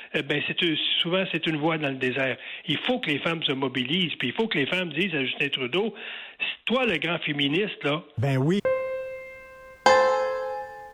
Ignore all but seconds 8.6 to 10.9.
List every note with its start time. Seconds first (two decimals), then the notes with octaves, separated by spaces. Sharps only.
8.65 C5
9.86 A4 C5 G#5 A6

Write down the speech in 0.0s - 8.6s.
eh ben c'est souvent c'est une voix dans le désert. Il faut que les femmes se mobilisent, puis il faut que les femmes disent à Justin Trudeau, toi le grand féministe là, ben oui.